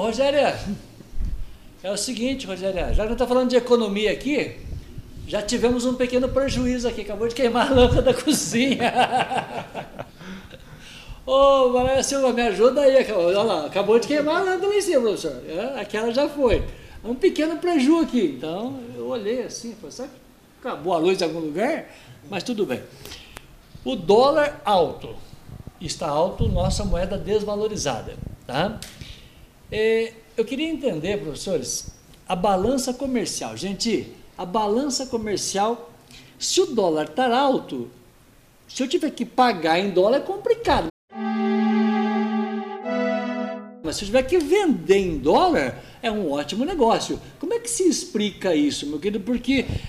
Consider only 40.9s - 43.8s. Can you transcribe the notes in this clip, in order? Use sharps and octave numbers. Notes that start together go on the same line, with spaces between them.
A3 G4 G#4
G#3 B3 E5